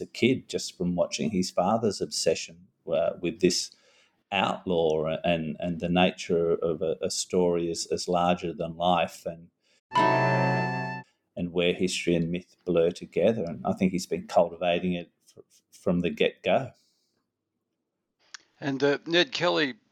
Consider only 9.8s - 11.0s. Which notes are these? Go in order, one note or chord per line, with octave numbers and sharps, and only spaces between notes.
A2 C3 F#3 A3 D#4 A5 B5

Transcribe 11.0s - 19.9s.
and where history and myth blur together. And I think he's been cultivating it from the get go. And uh, Ned Kelly,